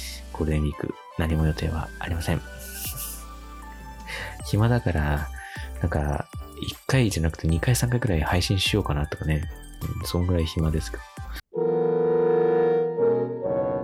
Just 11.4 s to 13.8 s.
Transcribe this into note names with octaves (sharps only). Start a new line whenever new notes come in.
E3 F#3 B3 F4 A4 A#4
B2 G#3 C#4 A4 A#4
F#1 D#2 B2 C#5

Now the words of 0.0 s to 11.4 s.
ゴールデンウィーク何も予定はありません。暇だから、なんか、1回じゃなくて2回3回くらい配信しようかなとかね。うん、そんぐらい暇ですけど。